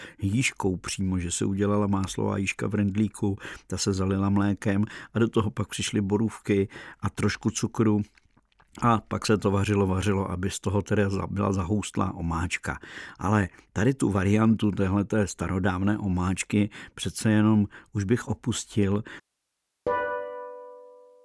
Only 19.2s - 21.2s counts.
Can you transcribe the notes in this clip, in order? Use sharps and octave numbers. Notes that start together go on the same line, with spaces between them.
B4 D5